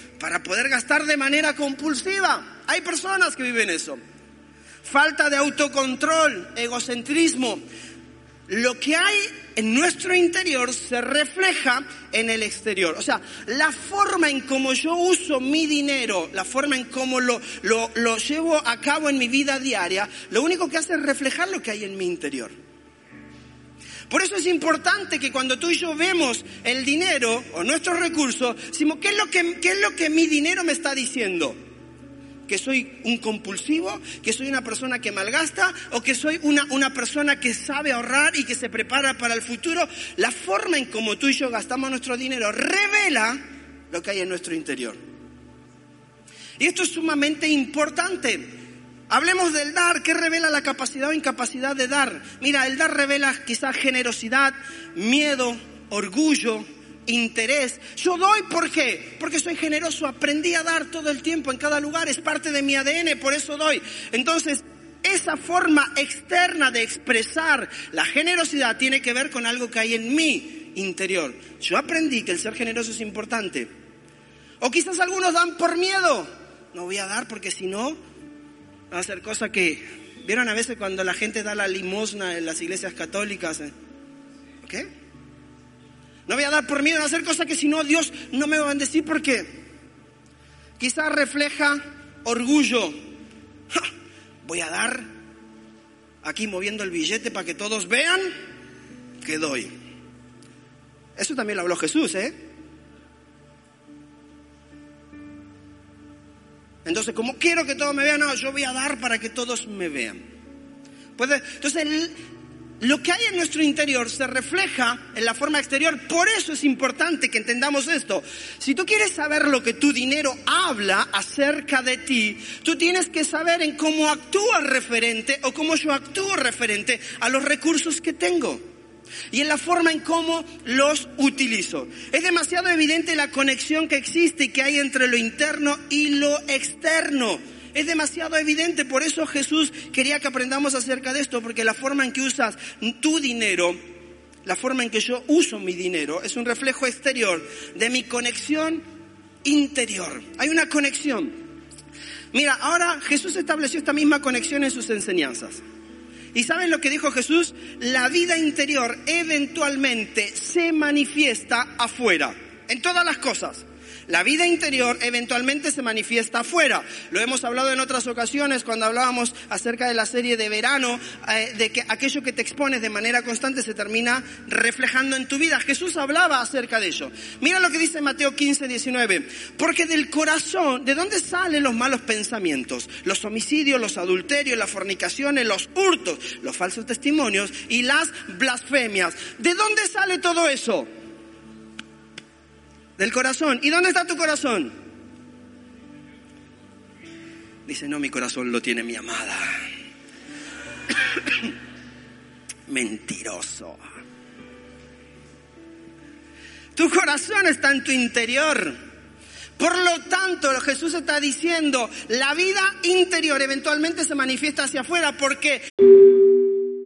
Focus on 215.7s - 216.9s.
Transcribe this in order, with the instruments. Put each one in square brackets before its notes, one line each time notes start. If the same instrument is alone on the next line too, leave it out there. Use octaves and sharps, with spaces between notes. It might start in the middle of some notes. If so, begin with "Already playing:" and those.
[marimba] B3 G4